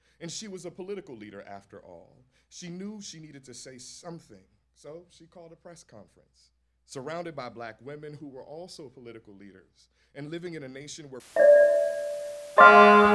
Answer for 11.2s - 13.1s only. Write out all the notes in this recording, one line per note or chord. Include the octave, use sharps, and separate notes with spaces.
D5 E5
G#3 D#5 F5 C6 D6 F6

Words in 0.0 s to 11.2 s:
And she was a political leader after all. She knew she needed to say something So she called a press conference. Surrounded by black women who were also political leaders and living in a nation where